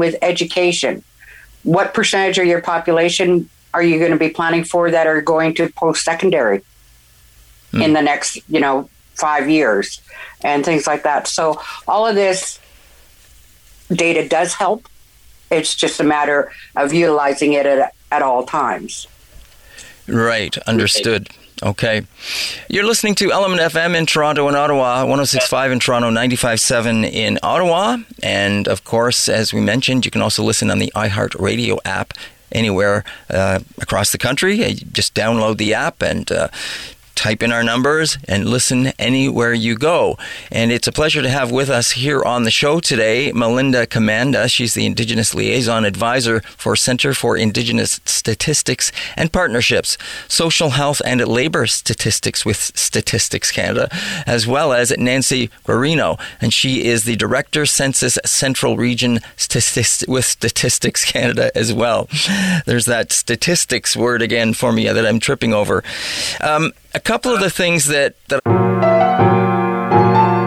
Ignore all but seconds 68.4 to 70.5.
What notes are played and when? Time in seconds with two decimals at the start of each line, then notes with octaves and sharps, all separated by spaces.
68.46 A#2 F#3
68.82 E5
69.00 F#5
69.19 A#2 F#3 G5
69.91 A#2 F#3 G#5
70.15 A5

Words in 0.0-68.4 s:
with education. What percentage of your population are you going to be planning for that are going to post secondary mm. in the next, you know, five years and things like that? So all of this data does help. It's just a matter of utilizing it at, at all times. Right, understood. Okay. You're listening to Element FM in Toronto and Ottawa, 1065 in Toronto, 957 in Ottawa. And of course, as we mentioned, you can also listen on the iHeartRadio app anywhere uh, across the country. Uh, just download the app and uh, type in our numbers and listen anywhere you go. And it's a pleasure to have with us here on the show today Melinda Commanda. She's the Indigenous Liaison Advisor for Center for Indigenous Statistics and Partnerships, Social Health and Labor Statistics with Statistics Canada, as well as Nancy Guarino. And she is the Director, Census Central Region Statist- with Statistics Canada as well. There's that statistics word again for me that I'm tripping over. Um, a couple of the things that, that